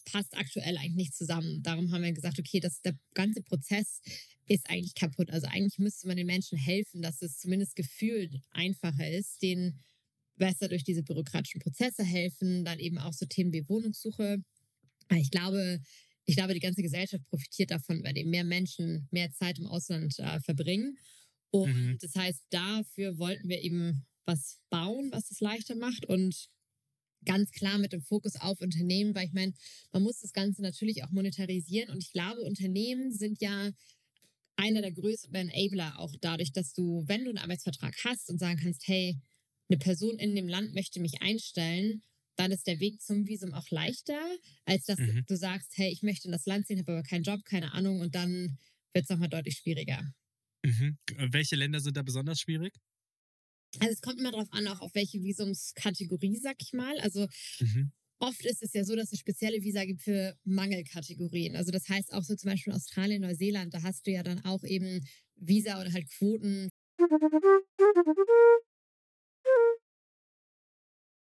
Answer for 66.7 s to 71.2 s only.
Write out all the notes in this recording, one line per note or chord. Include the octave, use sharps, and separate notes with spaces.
F4
D#4
D#4
D#4
G4
G4
G#4
F4
D#4
G4
A#4
C5
A#4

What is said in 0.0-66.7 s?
passt aktuell eigentlich nicht zusammen. Darum haben wir gesagt, okay, das, der ganze Prozess ist eigentlich kaputt. Also eigentlich müsste man den Menschen helfen, dass es zumindest gefühlt einfacher ist, denen besser durch diese bürokratischen Prozesse helfen, dann eben auch so Themen wie Wohnungssuche. Ich glaube, ich glaube, die ganze Gesellschaft profitiert davon, weil eben mehr Menschen mehr Zeit im Ausland äh, verbringen. Und Mhm. das heißt, dafür wollten wir eben was bauen, was es leichter macht und ganz klar mit dem Fokus auf Unternehmen, weil ich meine, man muss das Ganze natürlich auch monetarisieren und ich glaube, Unternehmen sind ja einer der größten Enabler auch dadurch, dass du, wenn du einen Arbeitsvertrag hast und sagen kannst, hey, eine Person in dem Land möchte mich einstellen, dann ist der Weg zum Visum auch leichter, als dass Mhm. du sagst, hey, ich möchte in das Land ziehen, habe aber keinen Job, keine Ahnung und dann wird es nochmal deutlich schwieriger. Mhm. Welche Länder sind da besonders schwierig? Also es kommt immer darauf an, auch auf welche Visumskategorie, sag ich mal. Also Mhm. oft ist es ja so, dass es spezielle Visa gibt für Mangelkategorien. Also das heißt auch so zum Beispiel Australien, Neuseeland, da hast du ja dann auch eben Visa oder halt Quoten